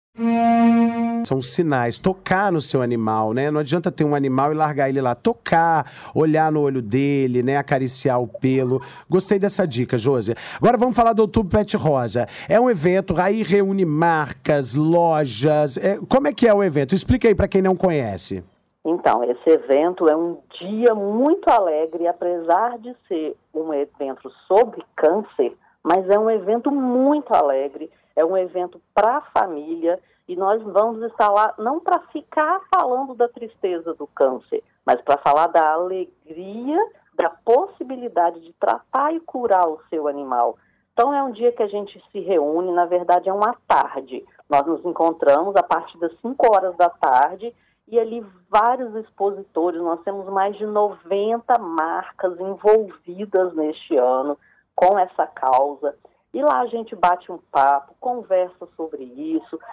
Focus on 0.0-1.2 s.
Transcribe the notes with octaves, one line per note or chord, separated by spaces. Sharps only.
A#3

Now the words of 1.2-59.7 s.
São sinais. Tocar no seu animal, né? Não adianta ter um animal e largar ele lá. Tocar, olhar no olho dele, né? Acariciar o pelo. Gostei dessa dica, Josi. Agora vamos falar do Outubro Pet Rosa. É um evento, aí reúne marcas, lojas. É, como é que é o evento? Explica aí pra quem não conhece. Então, esse evento é um dia muito alegre, apesar de ser um evento sobre câncer, mas é um evento muito alegre, é um evento para a família e nós vamos estar lá não para ficar falando da tristeza do câncer, mas para falar da alegria, da possibilidade de tratar e curar o seu animal. Então é um dia que a gente se reúne, na verdade é uma tarde. Nós nos encontramos a partir das 5 horas da tarde e ali vários expositores, nós temos mais de 90 marcas envolvidas neste ano com essa causa. E lá a gente bate um papo, conversa sobre isso,